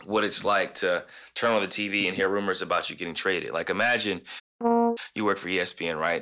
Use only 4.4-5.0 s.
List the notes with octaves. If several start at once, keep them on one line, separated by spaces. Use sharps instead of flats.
A#3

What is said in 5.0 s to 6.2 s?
you work for ESPN, right?